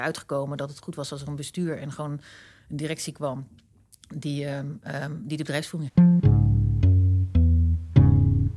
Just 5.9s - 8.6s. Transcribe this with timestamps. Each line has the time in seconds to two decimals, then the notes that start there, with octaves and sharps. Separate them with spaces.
5.97 F3
6.23 B1 G#2 C#3
6.83 F#2
7.35 E2
7.96 E1 E2 G#2 C#3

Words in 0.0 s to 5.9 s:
uitgekomen dat het goed was als er een bestuur en gewoon een directie kwam die, um, die de bedrijfsvoering